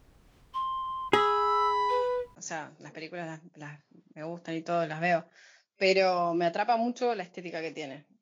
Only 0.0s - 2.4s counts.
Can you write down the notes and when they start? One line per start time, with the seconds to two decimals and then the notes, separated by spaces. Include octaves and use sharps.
0.54 C6
1.13 G#4 B5 E6
1.90 B4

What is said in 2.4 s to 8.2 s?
O sea, las películas las, las- me gustan y todo, las veo. Pero me atrapa mucho la estética que tiene.